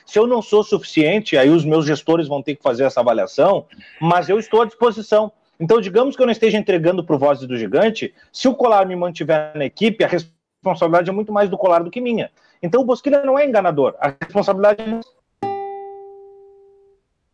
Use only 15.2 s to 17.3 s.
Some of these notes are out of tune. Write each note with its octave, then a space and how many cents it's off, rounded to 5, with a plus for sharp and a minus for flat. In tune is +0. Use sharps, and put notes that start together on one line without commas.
G4 +20